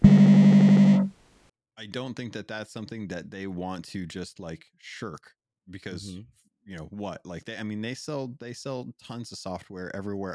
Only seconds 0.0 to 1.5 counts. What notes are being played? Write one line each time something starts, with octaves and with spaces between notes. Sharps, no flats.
D3 G3 G#3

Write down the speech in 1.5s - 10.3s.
I don't think that that's something that they want to just like shirk because Mhm. you know what like they I mean they sell they sell tons of software everywhere